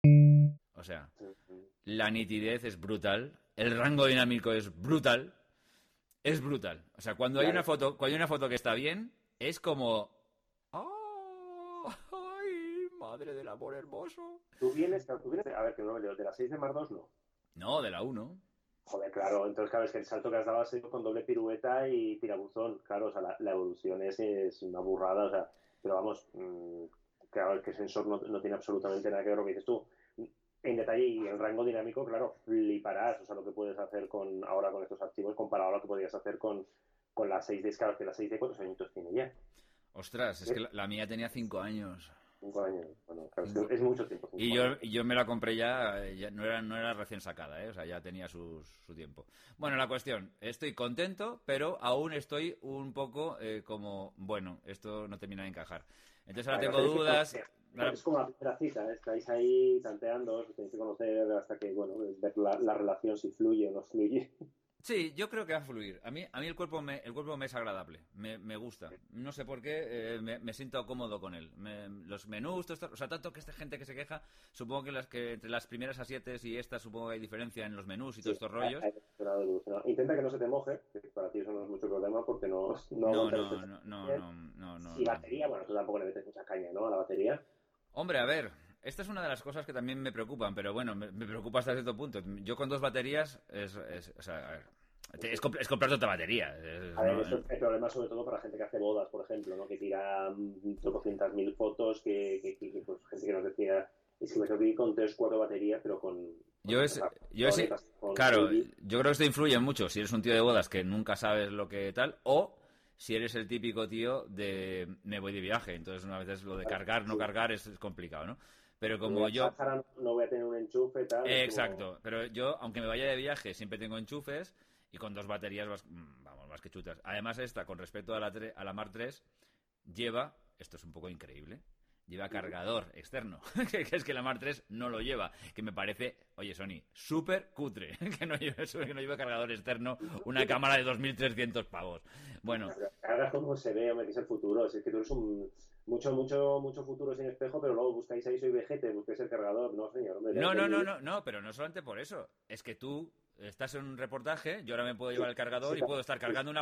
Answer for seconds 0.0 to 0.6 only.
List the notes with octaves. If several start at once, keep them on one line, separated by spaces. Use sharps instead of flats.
D3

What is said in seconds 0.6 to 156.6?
O sea, la nitidez es brutal, el rango dinámico es brutal, es brutal. O sea, cuando hay una foto, cuando hay una foto que está bien, es como ¡Ah! ¡Ay, madre del amor hermoso! Tú vienes, tú vienes, a ver, que no me leo, de las 6 de Mar 2 no. No, de la 1. Joder, claro, entonces claro, es que el salto que has dado ha sido con doble pirueta y tirabuzón, claro, o sea, la, la evolución es, es una burrada, o sea, pero vamos, mm, claro, que el sensor no, no tiene absolutamente nada que ver con lo que dices tú. En detalle y el rango dinámico, claro, fliparás, o sea, lo que puedes hacer con ahora con estos archivos comparado a lo que podrías hacer con, con la 6D, claro, que la 6D cuántos añitos tiene ya, Ostras, es que la, la mía tenía 5 años. Cinco años, bueno, claro, es, que es mucho tiempo. Y yo, años. y yo me la compré ya, eh, ya no, era, no era recién sacada, ¿eh? o sea, ya tenía su, su tiempo. Bueno, la cuestión, estoy contento, pero aún estoy un poco eh, como, bueno, esto no termina de encajar. Entonces ahora Claro, tengo es que- dudas. Es como la primera cita, ¿eh? estáis ahí tanteando, os tenéis que conocer hasta que, bueno, ver la, la relación si fluye o no fluye. Sí, yo creo que va a fluir. A mí, a mí el cuerpo me, el cuerpo me es agradable, me, me gusta. No sé por qué, eh, me, me siento cómodo con él. Me- los menús, todo esto- o sea, tanto que esta gente que se queja, supongo que las que entre las primeras A7 y estas supongo que hay diferencia en los menús y todos estos rollos. Hay- hay. Intenta que no se te moje, que para ti eso no es mucho problema porque no... No, No, no, no, no, no, no, no. batería, bueno, tú tampoco le metes mucha caña, ¿no? A la batería. Hombre, a ver, esta es una de las cosas que también me preocupan, pero bueno, me, me preocupa hasta cierto punto. Yo con dos baterías es, es- o sea, a ver, es, comp- es comprarte otra batería. es- A ver, no- eso es el problema sobre todo para gente que hace bodas, por ejemplo, ¿no? Que tira mm, tropocientas mil fotos, que, que, que- que, pues, gente que nos decía, es que me tengo que ir con tres, cuatro baterías, pero con... Yo es, con- yo es, claro, yo creo que esto influye mucho si eres un tío de bodas que nunca sabes lo que tal, o si eres el típico tío de me voy de viaje, entonces una vez lo de cargar, no cargar es, es complicado, ¿no? Pero como yo, no voy a tener un enchufe, tal. como- exacto, pero yo, aunque me vaya de viaje, siempre tengo enchufes y con dos baterías vas, mm, vamos, más que chutas. Además esta, con respecto a la, a la Mar 3, lleva, esto es un poco increíble, lleva cargador externo, que es que la Mar 3 no lo lleva, que me parece, oye Sony, súper cutre, que no lleve, que no lleve cargador externo una cámara de 2.300 pavos. Bueno, Ahora como se ve, hombre, que es el futuro. Es que tú eres un mucho, mucho, mucho futuro sin espejo, pero luego buscáis ahí, soy vejete, buscáis el cargador. No, señor. Hombre, no, no, no, no, no, pero no solamente por eso, es que tú estás en un reportaje, yo ahora me puedo llevar el cargador y puedo estar cargando una